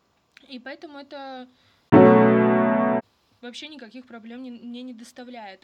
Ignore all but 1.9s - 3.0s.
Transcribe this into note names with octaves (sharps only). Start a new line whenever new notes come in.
B2 F#3 A3 C#4 F#4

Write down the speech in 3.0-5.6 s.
вообще никаких проблем не, мне не доставляет.